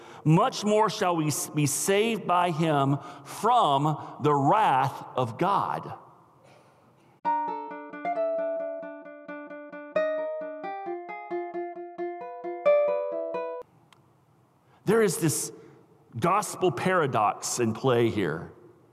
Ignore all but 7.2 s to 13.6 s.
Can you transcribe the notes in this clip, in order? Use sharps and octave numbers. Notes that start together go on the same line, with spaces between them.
D4 A#5
A4
D4
D4
F5
A4 E5
D4
D4
D4
D4
D4
D4
D4
D4 D#5
A#4
D4
G4
F4
G#4
F4
F4
F4
F4
B4
F4
G#4 D5
B4
E4
B4